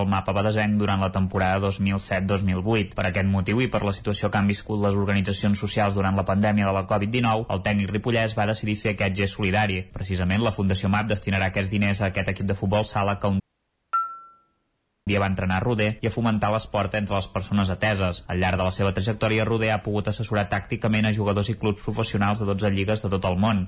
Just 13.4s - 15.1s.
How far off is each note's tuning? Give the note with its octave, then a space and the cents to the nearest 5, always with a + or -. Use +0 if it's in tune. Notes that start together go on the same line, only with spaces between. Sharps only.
E6 +40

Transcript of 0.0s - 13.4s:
del mapa badesenc durant la temporada 2007-2008. Per aquest motiu i per la situació que han viscut les organitzacions socials durant la pandèmia de la Covid-19, el tècnic ripollès va decidir fer aquest gest solidari. Precisament, la Fundació MAP destinarà aquests diners a aquest equip de futbol sala que un